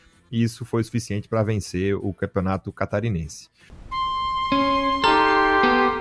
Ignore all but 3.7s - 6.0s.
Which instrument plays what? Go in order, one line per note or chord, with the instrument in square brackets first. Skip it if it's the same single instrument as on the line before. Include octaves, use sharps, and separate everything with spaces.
[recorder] C6
[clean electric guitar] C#4
[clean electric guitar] D#4 A4 [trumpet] G4 [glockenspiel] A#5 F6
[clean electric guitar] B3 A4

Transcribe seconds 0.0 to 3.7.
E isso foi suficiente para vencer o campeonato catarinense.